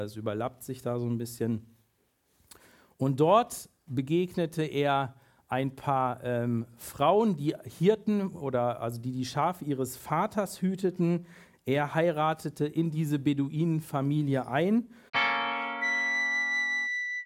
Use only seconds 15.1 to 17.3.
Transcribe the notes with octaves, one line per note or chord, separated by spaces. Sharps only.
A#3 C#4 A4
B6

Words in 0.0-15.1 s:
Es überlappt sich da so ein bisschen. Und dort begegnete er ein paar ähm, Frauen, die Hirten oder also die die Schafe ihres Vaters hüteten. Er heiratete in diese Beduinenfamilie ein